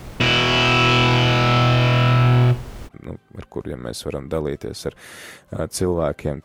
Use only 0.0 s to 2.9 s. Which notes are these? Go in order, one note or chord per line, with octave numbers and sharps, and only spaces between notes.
B2 E4